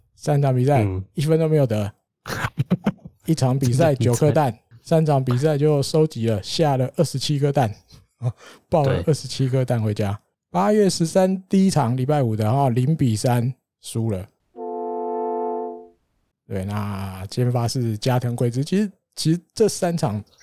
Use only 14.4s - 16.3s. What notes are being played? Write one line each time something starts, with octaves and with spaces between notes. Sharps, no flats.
B3 F4 A4